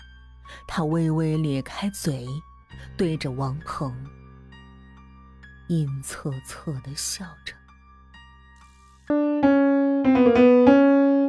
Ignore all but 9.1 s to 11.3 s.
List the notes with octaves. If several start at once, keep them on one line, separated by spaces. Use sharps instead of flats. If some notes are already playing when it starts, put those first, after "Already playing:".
Already playing: D4
C#4
C4
B3
A#3
B3
C#4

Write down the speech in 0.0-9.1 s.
它微微咧开嘴，对着王鹏阴恻恻的笑着。